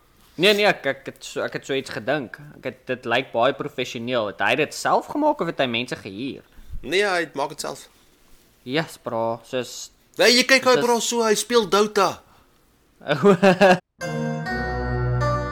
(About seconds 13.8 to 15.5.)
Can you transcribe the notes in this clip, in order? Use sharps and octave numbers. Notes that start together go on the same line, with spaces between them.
D#3 A#3 C5 F5
B1 B2 F#4
D4